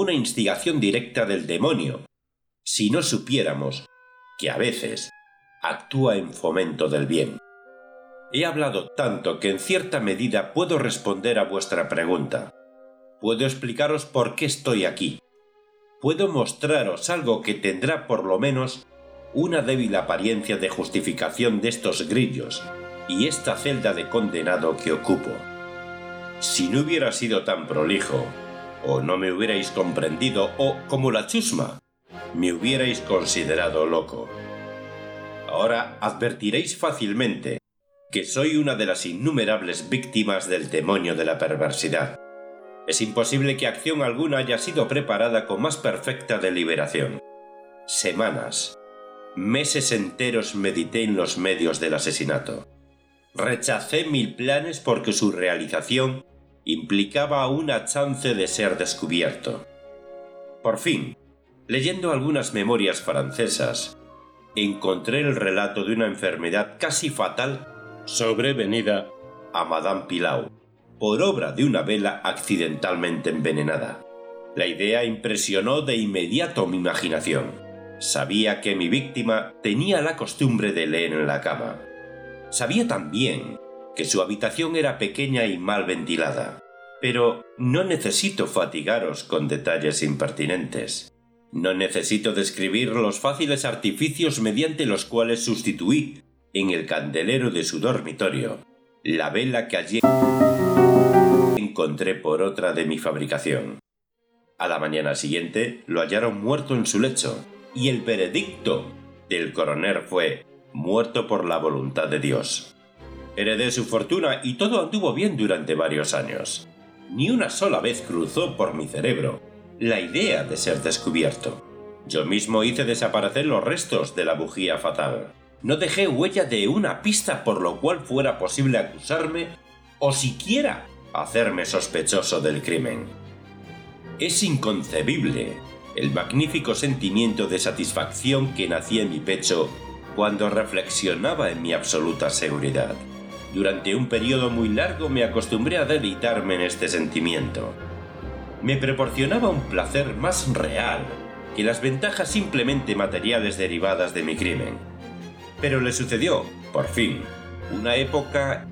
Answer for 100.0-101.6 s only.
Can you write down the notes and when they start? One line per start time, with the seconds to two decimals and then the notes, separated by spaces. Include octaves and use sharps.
100.03 C3 E5
100.22 C3
100.40 C3 D#5
100.58 F#3
100.77 C3 F#4
100.96 C3
101.13 F#3 G4
101.32 C3